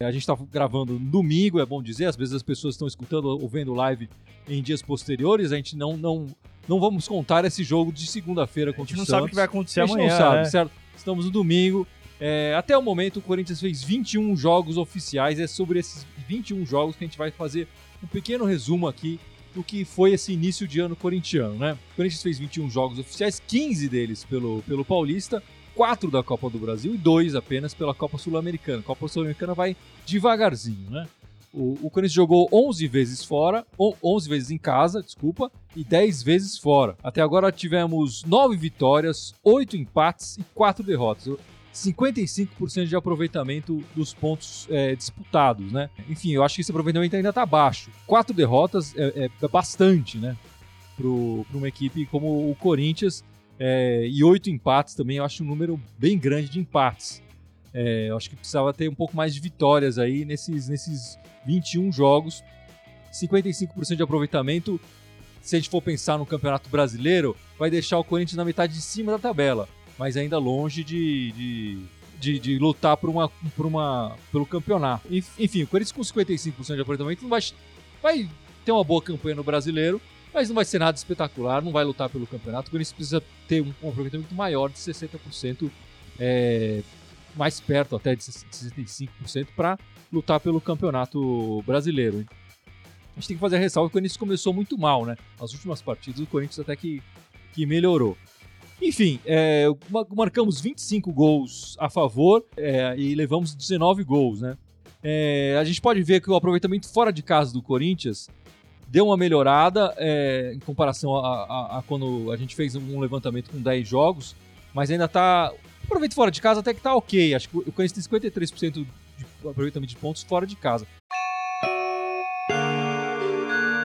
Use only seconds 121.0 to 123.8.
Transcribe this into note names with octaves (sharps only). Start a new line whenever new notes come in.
F#5 C#6 A6 E7
F#4 D5 E5 D#7
D3 A#3 G#4 F5 D6 F#6 C7 F7
G4
F#6 G#6